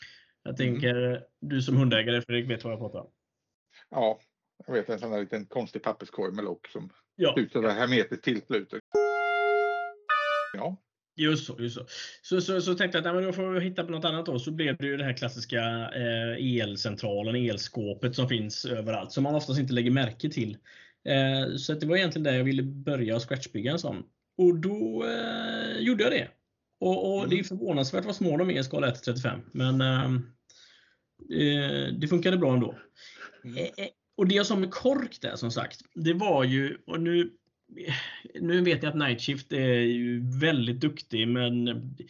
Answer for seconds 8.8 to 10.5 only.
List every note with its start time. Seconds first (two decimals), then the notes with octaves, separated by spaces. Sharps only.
8.95 G#4 F5
10.09 D5 D#6 F#6 A6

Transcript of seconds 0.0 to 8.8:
Jag tänker, du som hundägare Fredrik vet vad jag pratar om. Ja, jag vet en sån där liten konstig papperskorg med lock som Ja, ut som hermetiskt tillsluten.